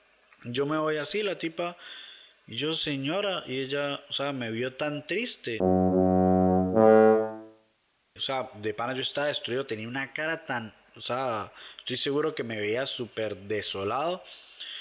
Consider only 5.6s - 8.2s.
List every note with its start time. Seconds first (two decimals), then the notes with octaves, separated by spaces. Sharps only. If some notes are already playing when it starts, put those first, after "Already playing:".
Already playing: F#2
5.91 F#2
6.74 A2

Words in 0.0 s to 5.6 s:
Yo me voy así, la tipa y yo, señora, y ella, o sea, me vio tan triste.